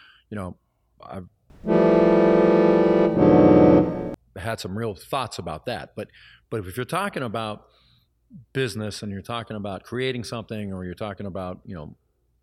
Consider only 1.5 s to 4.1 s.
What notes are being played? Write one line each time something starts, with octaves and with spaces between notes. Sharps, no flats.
E3 F3 G3 A3
E2 G#2 B2 D3 F3 F#3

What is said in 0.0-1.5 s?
you know, I've